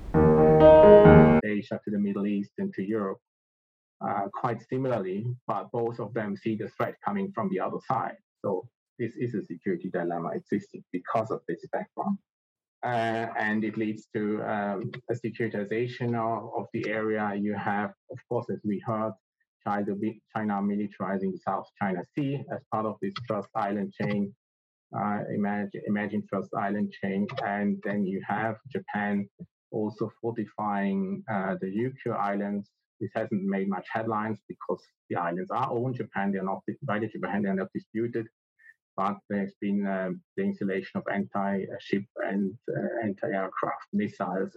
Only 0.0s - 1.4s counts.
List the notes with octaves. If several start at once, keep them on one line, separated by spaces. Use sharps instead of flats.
D#2
D#3
D#4
G#3
D#2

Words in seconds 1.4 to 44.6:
Asia to the Middle East and to Europe uh, quite similarly, but both of them see the threat coming from the other side. So this is a security dilemma existing because of this background. Uh, and it leads to um, a securitization of, of, the area. You have, of course, as we heard, China, China militarizing the South China Sea as part of this first island chain, uh, imagine, imagine first island chain. And then you have Japan also fortifying uh, the Ryukyu Islands. This hasn't made much headlines because the islands are owned Japan. They're not by Japan. They're not disputed but there's been um, the installation of anti-ship and uh, anti-aircraft missiles.